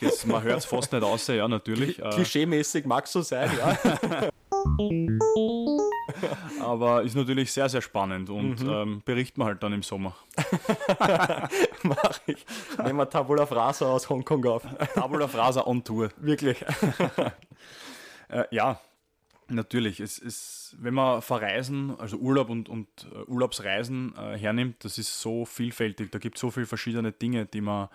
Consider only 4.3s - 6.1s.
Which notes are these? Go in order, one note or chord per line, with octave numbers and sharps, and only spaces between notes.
G4
D2
G#3
E3
A2
A4
A3
A#3
D4
G#4
A#5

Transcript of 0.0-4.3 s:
Es, man hört es fast nicht aus, ja, natürlich. Äh, klischeemäßig mag es so sein, ja.